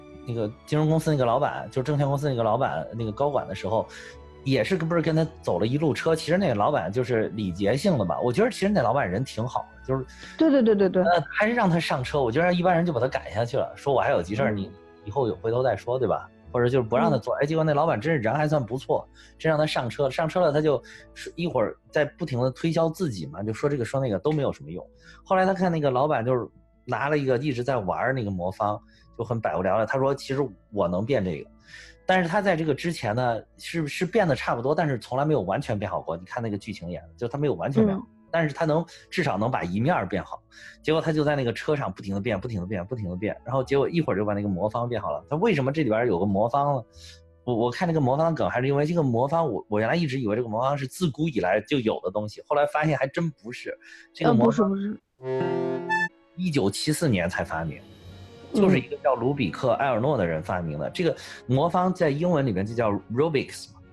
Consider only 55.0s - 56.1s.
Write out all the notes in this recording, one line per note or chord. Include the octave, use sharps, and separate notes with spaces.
C3
F3
A5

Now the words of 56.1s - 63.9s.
一九七四年才发明。就是一个叫卢比克·埃尔诺的人发明的这个 魔方，在英文里面就叫 Rubik's，